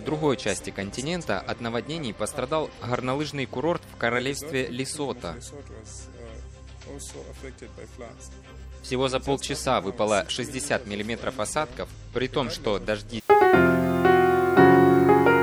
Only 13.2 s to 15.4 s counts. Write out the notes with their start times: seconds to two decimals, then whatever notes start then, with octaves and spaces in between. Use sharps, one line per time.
13.30 G#4
13.41 F#4
13.53 F2 C3 F3 F4
14.05 F#4
14.56 F#2 C#3 F3 F#4
15.09 G#4
15.26 A#4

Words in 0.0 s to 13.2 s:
в другой части континента от наводнений пострадал горнолыжный курорт в королевстве Лесото. Всего за полчаса выпало 60 миллиметров осадков, при том, что дожди